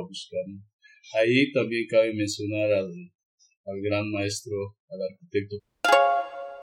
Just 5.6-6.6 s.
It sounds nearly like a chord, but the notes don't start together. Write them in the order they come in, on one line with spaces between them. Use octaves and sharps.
F5 G#4 C#5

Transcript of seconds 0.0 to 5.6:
buscando. Ahí también cabe mencionar al, al gran maestro, al arquitecto